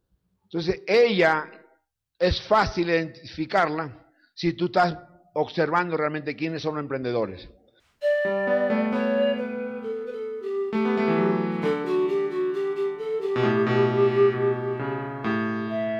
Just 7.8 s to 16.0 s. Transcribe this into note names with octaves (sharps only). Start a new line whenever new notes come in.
D5
G3
B3
A3
B3 C#5
B4
A4
B4
A4
G4
A3 G4
B3
A3
E3
F#3
D3 A4
F#4
G4
F#4
G4
G4
A4
G4
B2
A2
B2
B2
C#3
A2 G4
E5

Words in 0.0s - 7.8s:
Entonces, ella es fácil identificarla si tú estás observando realmente quiénes son los emprendedores.